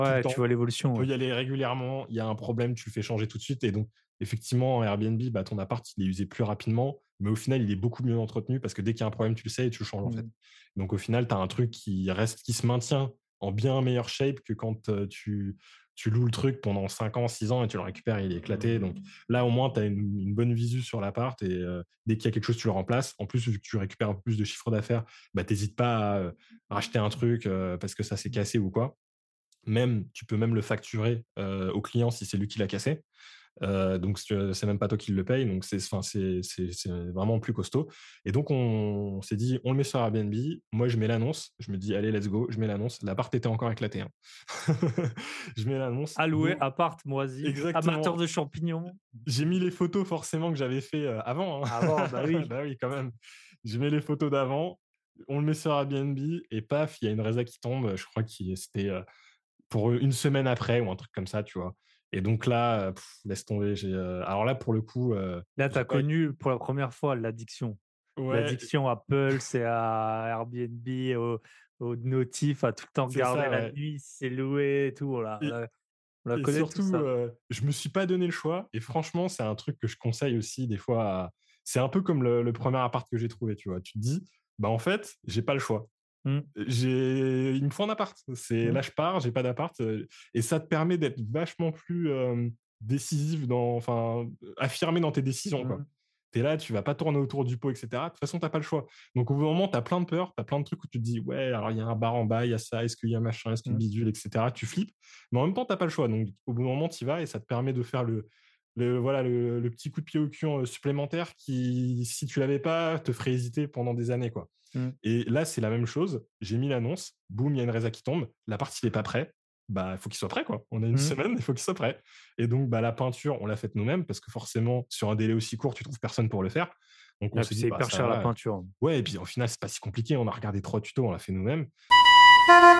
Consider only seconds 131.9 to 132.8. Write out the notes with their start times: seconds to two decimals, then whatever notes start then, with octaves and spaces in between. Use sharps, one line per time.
131.91 B5
132.05 B5
132.49 F4
132.62 F4